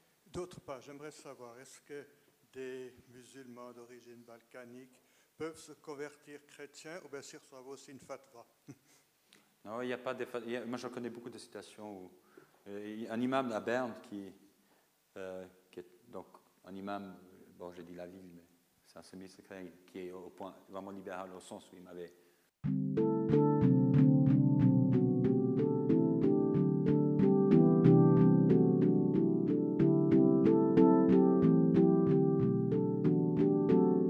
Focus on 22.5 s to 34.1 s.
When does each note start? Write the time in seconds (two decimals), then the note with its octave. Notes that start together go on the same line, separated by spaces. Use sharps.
22.64 D3 G3 C4
22.97 A3 E4 A4
23.29 D3 A3 D4 A4
23.61 C3 F#3 C4
23.94 D3 A3 C4
24.27 C3 G3 D4
24.60 B2 F#3 C4
24.92 F#3 B3 F#4
25.24 A3 C4 G4
25.57 D3 A3 D4 A4
25.89 E3 A3 C4 E4 A4
26.22 A3 D4 G4
26.54 D3 F#3 C4
26.86 D3 A3 D4 A4
27.19 G3 C4 G4
27.51 E3 B3 E4 G4
27.85 C3 E3 A3 D4 G4
28.17 E3 G3 C4
28.49 F#3 A3 C4 F#4 A4
28.81 F#3 A3 D4 F#4
29.14 F#3 A3 E4 G4
29.47 A3 D4 A4
29.79 D3 F#3 B3 E4 G4
30.11 G3 C4 E4 G4
30.44 A3 E4 A4
30.77 F#3 C4 E4 A4
31.09 F#3 C4 G4
31.42 E3 A3 C4
31.75 F#3 A3 E4 G4
32.07 D3 F#3 C4 G4
32.40 B2 F#3 A3
32.72 F#3 A3 D4 A4
33.04 E3 G3 B3 D4 F#4
33.37 A3 D4 G4
33.69 F#3 A3 C4 F#4 A4